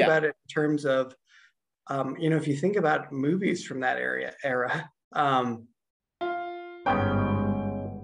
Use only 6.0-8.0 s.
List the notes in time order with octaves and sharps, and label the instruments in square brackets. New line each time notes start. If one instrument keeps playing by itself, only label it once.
[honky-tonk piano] F4
[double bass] G1 G#2 [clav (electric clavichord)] G#3 B3 C#4 [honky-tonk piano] G5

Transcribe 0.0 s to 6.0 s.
yeah. about it in terms of um, you know, if you think about movies from that area era, um,